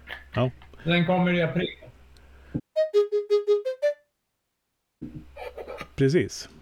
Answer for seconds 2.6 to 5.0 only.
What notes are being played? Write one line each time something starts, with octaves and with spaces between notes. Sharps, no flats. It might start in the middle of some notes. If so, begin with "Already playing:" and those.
D#5
G#4
G#4
G#4
G#4
C5
D5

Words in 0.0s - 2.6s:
Ja. Den kommer i april.